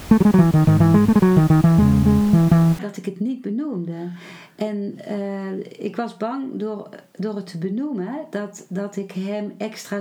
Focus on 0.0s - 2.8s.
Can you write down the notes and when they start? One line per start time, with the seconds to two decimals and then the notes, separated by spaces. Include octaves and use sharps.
0.11 A3
0.20 F#3
0.25 G#3
0.34 F#3
0.38 E3
0.54 D#3
0.67 G#2 D#3
0.80 E3
0.94 G#3
1.08 A3
1.16 G#3
1.22 F#3
1.36 D#3
1.50 D#3
1.64 E3
1.78 E2 C#3 G#3
2.06 G#3
2.33 E3
2.51 E3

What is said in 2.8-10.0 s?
dat ik het niet benoemde. En uh, ik was bang door, door het te benoemen dat, dat ik hem extra